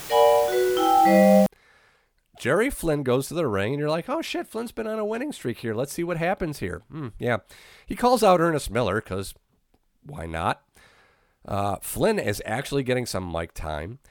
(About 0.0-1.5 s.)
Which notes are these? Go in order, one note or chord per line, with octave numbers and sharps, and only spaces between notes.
A#4 D5 F#5 G#5 B5
F#4 B4
E4 G5 G#5
G3 C5 D#5